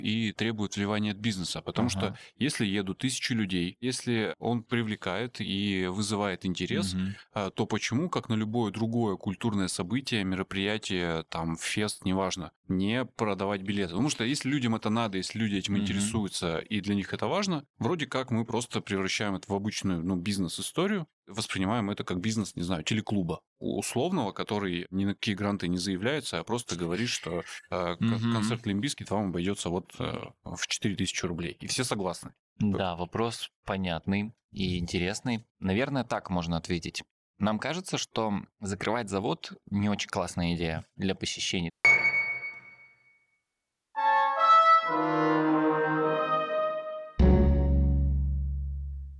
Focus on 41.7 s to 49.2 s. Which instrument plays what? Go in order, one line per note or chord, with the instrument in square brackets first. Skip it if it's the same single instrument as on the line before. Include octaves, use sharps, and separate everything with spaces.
[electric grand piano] C#7
[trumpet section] C#4 C#5 A5
E5
[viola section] D#3 [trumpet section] D4 F4 B4
[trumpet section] C4
[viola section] D#5
[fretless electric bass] C#2 F#3